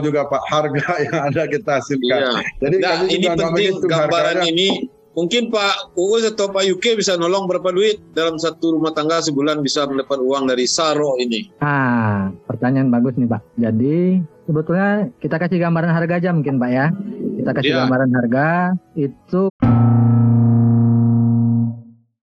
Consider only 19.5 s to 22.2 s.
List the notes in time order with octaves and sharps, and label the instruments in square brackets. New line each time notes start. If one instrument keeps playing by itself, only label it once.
[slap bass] A#2 C4